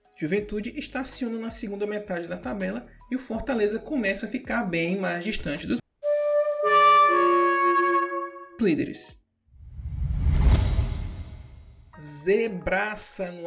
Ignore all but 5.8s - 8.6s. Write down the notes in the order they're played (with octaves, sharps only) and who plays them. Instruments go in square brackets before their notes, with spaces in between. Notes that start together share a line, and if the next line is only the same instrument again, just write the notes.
[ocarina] D5
[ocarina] G#4 [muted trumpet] D5
[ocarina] F4 [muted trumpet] C#5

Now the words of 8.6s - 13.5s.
líderes. Zebraça no